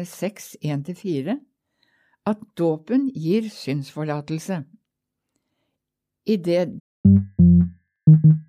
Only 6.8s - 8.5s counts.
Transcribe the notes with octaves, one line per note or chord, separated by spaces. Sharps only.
G2 G3
F2 F3
D#3
D#3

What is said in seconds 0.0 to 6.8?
6, 1–4 at dåpen gir synsforlatelse, idet